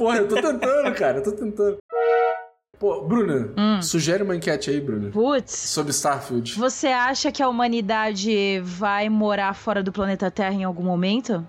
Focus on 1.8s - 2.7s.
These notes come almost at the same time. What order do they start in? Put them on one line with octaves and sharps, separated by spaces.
E5 A#4 F#5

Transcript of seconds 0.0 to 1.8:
Porra, eu tô tentando, cara, eu tô tentando.